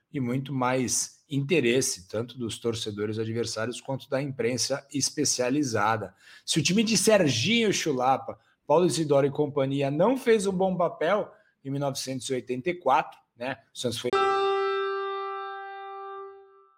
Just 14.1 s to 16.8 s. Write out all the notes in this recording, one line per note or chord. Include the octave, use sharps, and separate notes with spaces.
G4 E6